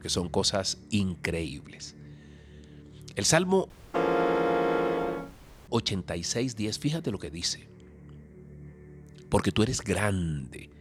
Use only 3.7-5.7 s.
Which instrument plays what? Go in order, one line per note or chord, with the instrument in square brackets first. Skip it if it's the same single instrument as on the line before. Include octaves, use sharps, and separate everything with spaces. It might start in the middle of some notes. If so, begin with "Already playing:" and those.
[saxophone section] D3 E3 F3 G#3 A#3 C#4